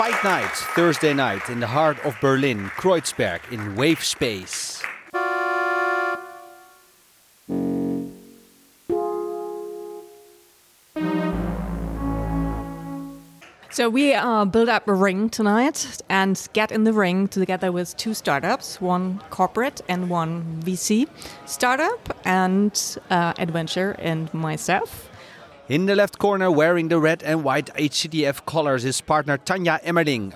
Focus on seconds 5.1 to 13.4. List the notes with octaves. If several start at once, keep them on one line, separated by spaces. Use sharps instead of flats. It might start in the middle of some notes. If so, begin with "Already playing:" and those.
F4 F#4 D5
F#1
F4 G#4
F3 G3 D#4
A1
E3 C#4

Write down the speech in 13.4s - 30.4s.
So we uh, build up a ring tonight and get in the ring together with two startups, one corporate and one VC startup, and uh, etventure and myself. In the left corner, wearing the red and white HTGF colors, is partner Tanja Emmerling,